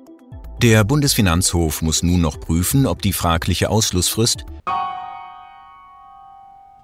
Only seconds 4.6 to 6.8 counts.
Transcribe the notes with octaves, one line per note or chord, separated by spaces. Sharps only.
F#5 G5 A#5 C#6 D#6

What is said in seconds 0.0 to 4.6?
Der Bundesfinanzhof muss nun noch prüfen, ob die fragliche Ausschlussfrist,